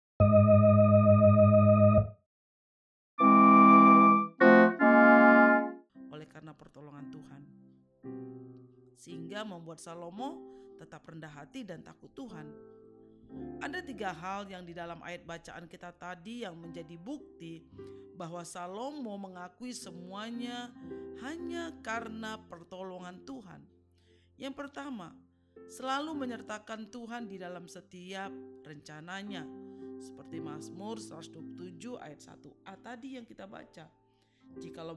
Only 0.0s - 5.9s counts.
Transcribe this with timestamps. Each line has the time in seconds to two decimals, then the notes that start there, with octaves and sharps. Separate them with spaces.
0.20 G#2 D#5
3.20 E3 G#3 C4 D6
4.41 F3 A3 C4 F#4
4.81 G#3 A#3 C#4 F4